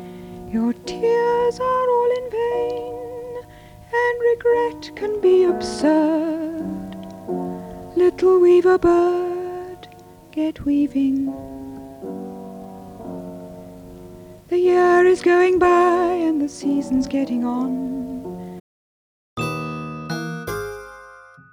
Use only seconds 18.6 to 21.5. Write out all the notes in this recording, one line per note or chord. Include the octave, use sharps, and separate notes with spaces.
D#2 A#2 B4 D#6 E7
E3 A#3 F#6
G#1 G#4 C5 F5 D6